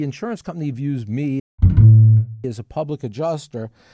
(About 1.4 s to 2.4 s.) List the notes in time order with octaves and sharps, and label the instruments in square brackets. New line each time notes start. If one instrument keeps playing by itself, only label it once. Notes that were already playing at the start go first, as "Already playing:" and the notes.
[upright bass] G2
D#3
A2